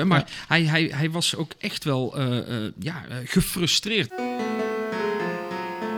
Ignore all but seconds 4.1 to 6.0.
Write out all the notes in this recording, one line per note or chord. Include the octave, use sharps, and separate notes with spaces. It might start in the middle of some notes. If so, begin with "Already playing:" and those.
Already playing: F#4
B3
A3
A3
F#3
G#3
F3
F#3
A3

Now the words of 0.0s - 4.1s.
maar ja. hij, hij, hij was ook echt wel ja, gefrustreerd.